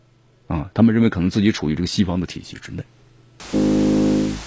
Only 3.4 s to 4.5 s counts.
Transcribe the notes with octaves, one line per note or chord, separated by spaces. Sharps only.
G#1